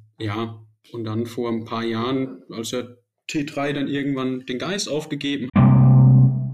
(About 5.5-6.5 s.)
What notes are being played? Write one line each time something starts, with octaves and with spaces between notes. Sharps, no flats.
C3 G3 G#3 A#3